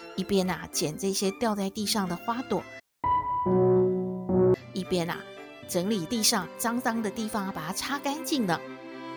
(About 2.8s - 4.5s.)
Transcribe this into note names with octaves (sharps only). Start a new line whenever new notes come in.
B5
B2 F#3
B2 F#3